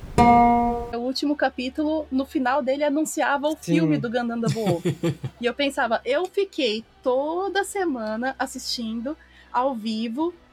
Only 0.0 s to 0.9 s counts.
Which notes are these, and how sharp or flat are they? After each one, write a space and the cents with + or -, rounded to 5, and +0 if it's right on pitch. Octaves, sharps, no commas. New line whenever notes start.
A#3 +35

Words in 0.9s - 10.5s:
o último capítulo, no final dele, anunciava o Sim. filme do Gundam Double e eu pensava, eu fiquei toda semana assistindo ao vivo,